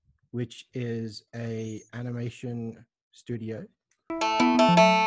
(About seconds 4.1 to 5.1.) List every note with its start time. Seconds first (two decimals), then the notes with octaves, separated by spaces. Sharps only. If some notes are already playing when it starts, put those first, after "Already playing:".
Already playing: E4
4.21 A3
4.40 B3 E4
4.55 A3 B3
4.68 F3
4.77 F#3 A3